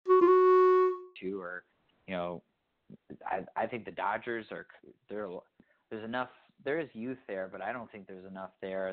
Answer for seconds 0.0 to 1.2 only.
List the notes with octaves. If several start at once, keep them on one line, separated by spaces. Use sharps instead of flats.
F#4
F4
F#4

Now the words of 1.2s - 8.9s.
two, or you know, I I think the Dodgers are there. There's enough. There is youth there, but I don't think there's enough there